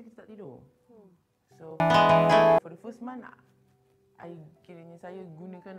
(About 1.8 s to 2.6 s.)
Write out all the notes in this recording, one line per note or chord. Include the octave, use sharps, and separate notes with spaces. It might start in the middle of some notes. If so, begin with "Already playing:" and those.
Already playing: E3 D4
G#3 B3
E3
A3 E4 G#4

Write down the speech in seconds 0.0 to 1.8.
kita tak tidur. Hmm. So